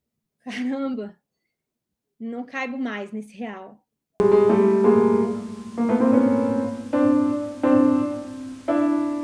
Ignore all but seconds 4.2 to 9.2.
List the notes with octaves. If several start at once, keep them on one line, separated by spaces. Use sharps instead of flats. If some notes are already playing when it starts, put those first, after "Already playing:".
Already playing: G3 G#3
G#3
G3 A3
G#3 A#3
A#3
A3 B3
A#3 C4
B3 C#4
C4 D4
C4 D4
D4 E4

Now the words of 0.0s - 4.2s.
caramba, não caibo mais nesse real